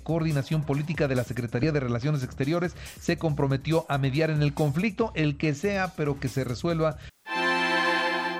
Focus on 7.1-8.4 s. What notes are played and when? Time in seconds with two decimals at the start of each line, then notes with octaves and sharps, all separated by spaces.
7.30 F3 C4 E4 G5 A5 C6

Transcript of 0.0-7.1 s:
coordinación política de la Secretaría de Relaciones Exteriores, se comprometió a mediar en el conflicto, el que sea, pero que se resuelva,